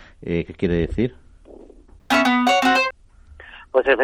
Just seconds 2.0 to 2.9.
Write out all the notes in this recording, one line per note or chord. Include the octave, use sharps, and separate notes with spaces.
B3 C#4 E5 C#6
B3
C#5 F#5
C4 F#4
C5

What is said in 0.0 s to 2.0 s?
eh, ¿qué quiere decir?